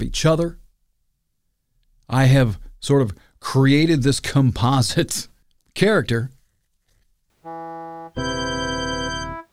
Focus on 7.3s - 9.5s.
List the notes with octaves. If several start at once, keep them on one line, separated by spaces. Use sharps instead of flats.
E3
D#1 C3 C4 E4 B4 G6